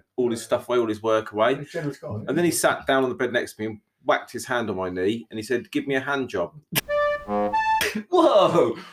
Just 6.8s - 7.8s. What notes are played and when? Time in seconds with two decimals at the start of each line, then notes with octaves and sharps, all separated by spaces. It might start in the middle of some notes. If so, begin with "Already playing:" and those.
6.89 D5
7.26 G#2
7.54 A5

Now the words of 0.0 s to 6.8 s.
all his stuff away, all his work away? He's a generous guy. And then he sat down on the bed next to me and whacked his hand on my knee, and he said, "Give me a hand job."